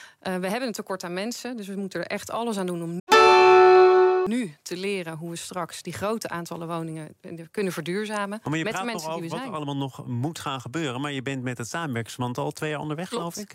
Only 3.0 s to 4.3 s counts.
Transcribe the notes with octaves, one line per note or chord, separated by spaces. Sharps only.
F#4 A4 D5